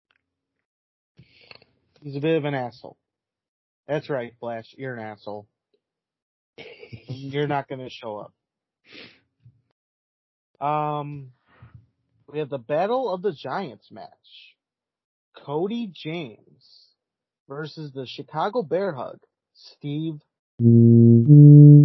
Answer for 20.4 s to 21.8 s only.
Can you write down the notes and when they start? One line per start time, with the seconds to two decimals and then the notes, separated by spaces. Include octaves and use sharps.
20.60 A#2
21.27 D3